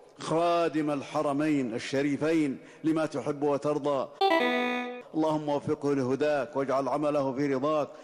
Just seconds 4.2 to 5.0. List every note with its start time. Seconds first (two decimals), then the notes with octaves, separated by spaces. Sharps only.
4.21 G4
4.31 E4
4.40 B3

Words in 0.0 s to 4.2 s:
خادم الحرمين الشريفين لما تحب وترضى.